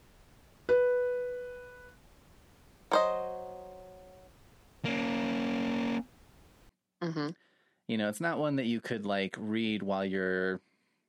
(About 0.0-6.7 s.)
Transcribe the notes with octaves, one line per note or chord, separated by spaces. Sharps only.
B4
F#3 C5 D#5
A#3 C#4